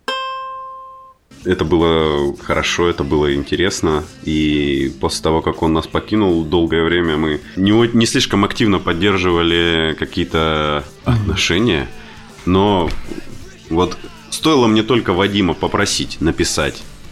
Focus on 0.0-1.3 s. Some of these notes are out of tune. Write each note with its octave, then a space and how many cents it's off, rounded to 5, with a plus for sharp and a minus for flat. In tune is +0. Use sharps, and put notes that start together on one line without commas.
C5 +10